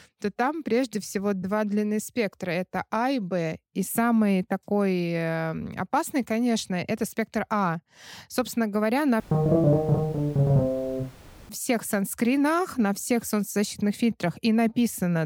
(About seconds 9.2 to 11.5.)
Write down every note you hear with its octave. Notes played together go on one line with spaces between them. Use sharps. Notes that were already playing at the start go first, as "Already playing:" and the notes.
D#3
D#3
E3
D3
D#3
D3
D#3
D3
C#3
C#3
C3